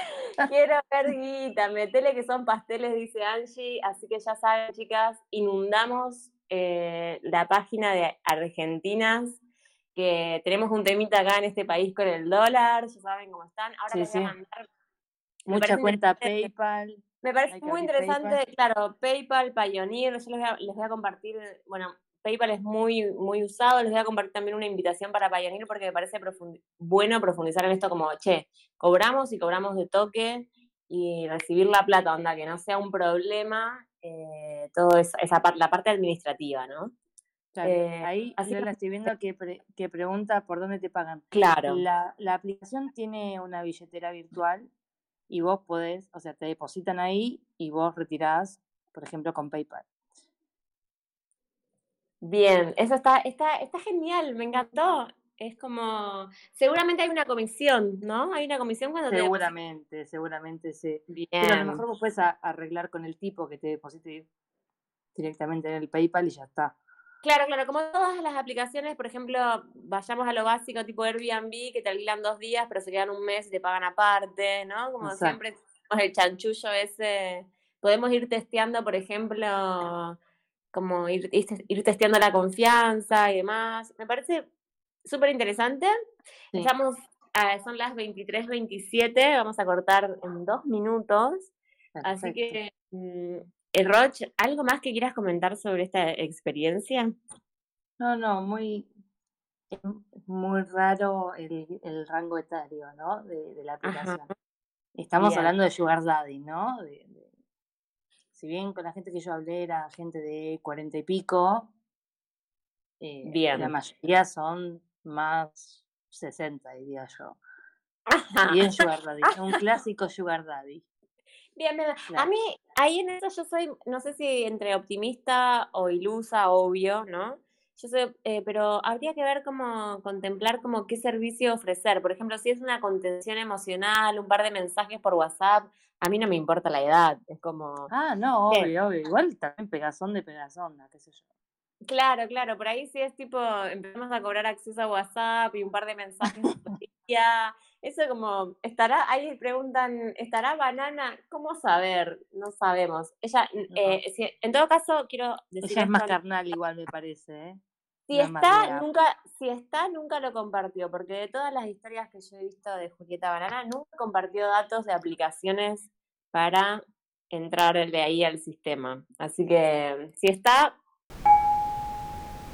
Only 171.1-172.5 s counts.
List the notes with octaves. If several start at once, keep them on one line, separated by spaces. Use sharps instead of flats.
G#5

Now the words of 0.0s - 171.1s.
Quiero ver guita, metele que son pasteles, dice Angie. Así que ya saben, chicas, inundamos eh, la página de Argentinas, que tenemos un temita acá en este país con el dólar, ya saben cómo están. Ahora Sí, les voy a mandar. Mucha cuenta PayPal. Me parece muy interesante, claro, PayPal, Pioneer, yo les voy, a, les voy a compartir, bueno, PayPal es muy, muy usado, les voy a compartir también una invitación para Pioneer porque me parece profundi- bueno profundizar en esto como, che, cobramos y cobramos de toque y recibir la plata, onda, que no sea un problema, eh, todo eso, esa parte, la parte administrativa, ¿no? Claro, Eh, ahí así que- Lola estoy viendo que, pre- que pregunta por dónde te pagan. Claro, La, la aplicación tiene una billetera virtual y vos podés, o sea, te depositan ahí y vos retirás, por ejemplo, con PayPal. Bien, eso está, está, está genial, me encantó. Es como, seguramente hay una comisión, ¿no? Hay una comisión cuando te depositan. Seguramente, seguramente sí. Bien. Pero a lo mejor vos puedes arreglar con el tipo que te deposite directamente en el PayPal y ya está. Claro, claro, como todas las aplicaciones, por ejemplo, vayamos a lo básico tipo Airbnb, que te alquilan dos días, pero se quedan un mes y te pagan aparte, ¿no? Como Exacto. siempre el chanchullo ese. Podemos ir testeando, por ejemplo, como ir, ir, testeando la confianza y demás. Me parece súper interesante. Sí. Estamos, ah, son las 23.27, vamos a cortar en dos minutos. Así que, mm, eh, Roch, ¿algo más que quieras comentar sobre esta experiencia? No, no, muy, muy raro el, el rango etario, ¿no? De, de la aplicación. Estamos Bien. hablando de Sugar Daddy, ¿no? De- de- si bien con la gente que yo hablé era gente de cuarenta y pico, eh, Bien. la mayoría son más 60, diría yo. Bien Sugar Daddy, un clásico Sugar Daddy. Bien, bien. A Claro. mí, ahí en eso yo soy, no sé si entre optimista o ilusa, obvio, ¿no? Yo soy, eh, pero habría que ver cómo contemplar como qué servicio ofrecer. Por ejemplo, si es una contención emocional, un par de mensajes por WhatsApp, a mí no me importa la edad. Es como, Ah, no, obvio, obvio. Igual también pegazón de pegazón, qué sé yo. Claro, claro, por ahí sí es tipo, empezamos a cobrar acceso a WhatsApp y un par de mensajes por día. Eso como, ¿estará? Ahí preguntan, ¿estará banana? ¿Cómo saber? No sabemos. Ella, eh, si- en todo caso, quiero decir Ella es más carnal igual, me parece, ¿eh? si está, nunca, si está, nunca lo compartió, porque de todas las historias que yo he visto de Julieta Banana, nunca compartió datos de aplicaciones para entrar de ahí al sistema. Así que, si está,